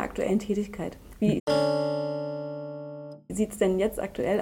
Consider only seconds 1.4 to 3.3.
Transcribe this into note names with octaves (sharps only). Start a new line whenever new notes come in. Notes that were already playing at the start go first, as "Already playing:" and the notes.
D3 C#4